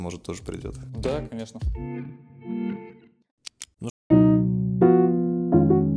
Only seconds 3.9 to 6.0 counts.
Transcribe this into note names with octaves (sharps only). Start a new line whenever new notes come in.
C#2 B2 F#3 D#4
F3 B3 F4 F#4
F2 D#3 G#3 C#4 F4
F#4